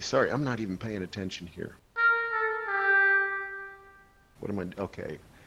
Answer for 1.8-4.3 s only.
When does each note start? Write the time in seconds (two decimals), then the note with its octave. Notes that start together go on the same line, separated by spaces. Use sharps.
1.97 A#4
2.32 A4
2.68 G4